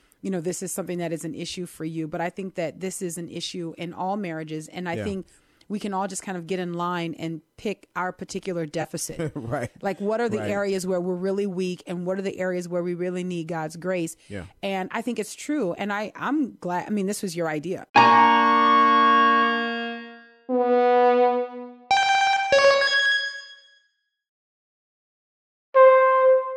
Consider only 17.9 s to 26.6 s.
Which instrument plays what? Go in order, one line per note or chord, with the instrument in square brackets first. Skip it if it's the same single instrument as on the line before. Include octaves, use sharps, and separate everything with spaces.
[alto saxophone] A#3 [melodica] D4 C#6 [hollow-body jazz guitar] G#5 A#5
[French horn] B3
[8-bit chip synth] G5
C#5
G#6
[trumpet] C5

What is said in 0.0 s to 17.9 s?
you know this is something that is an issue for you but i think that this is an issue in all marriages and i Yeah. think we can all just kind of get in line and pick our particular deficit Right. like what are the Right. areas where we're really weak and what are the areas where we really need god's grace Yeah. and i think it's true and i i'm glad i mean this was your idea